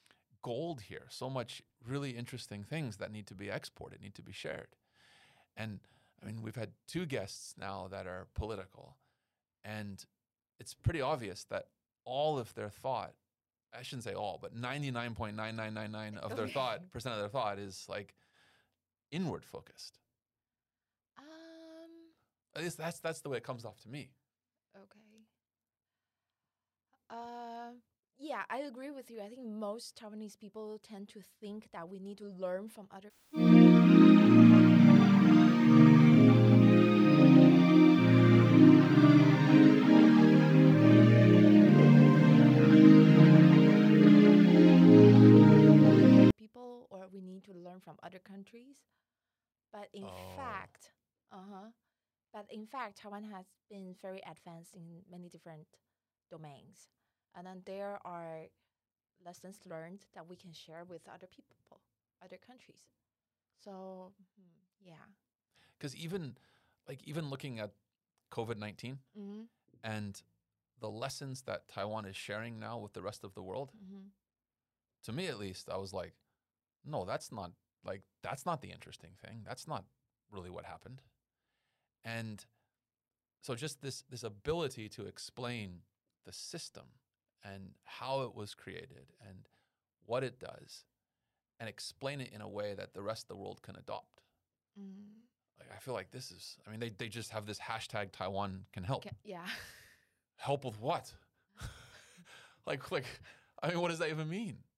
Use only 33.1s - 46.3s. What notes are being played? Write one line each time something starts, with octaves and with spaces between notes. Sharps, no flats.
F3 A#3 D#4 D6
F3 G#3 C4 D#4 D#6
A#2 F3 A#3 D#4
D3 G3 A#3 D6
F3 A#3 D#4 D#6
C3 D#3 A#3 D#4 D6
A#2 G#3 C4
F3 G#3 D#4 D#6
D3 F3 C4 D#4
F3 C4 D#4 D6
A#2 F3 G#3 C4
D3 F3 C4 D#4
C3 D#3 G3 D4 D6
D3 G#3 C4 D#4 A#5
D#3 G3 A#3 D#4 G#5
D#3 G3 C4
A#2 G#3 D#4 D5
F3 G#3 D#4
D3 G3 A#3 C5
C3 D#3 A#3 D4
D#3 G#3 C4 D#4 A#4
D3 F3 G#3 C4 D#4
D3 G#3 D#4 A#4
F3 G#3 D4 G#4
F3 C4 D#4 G#4
A#2 G#3 C4 D#4 G#4
D3 G#3 D#4 A#4
A#2 G3 C4 D#4 C5